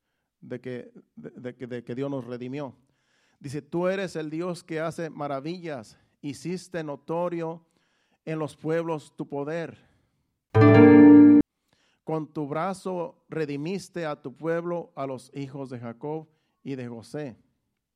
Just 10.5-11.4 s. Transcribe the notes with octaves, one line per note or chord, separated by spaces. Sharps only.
A2
D4
G3
A#3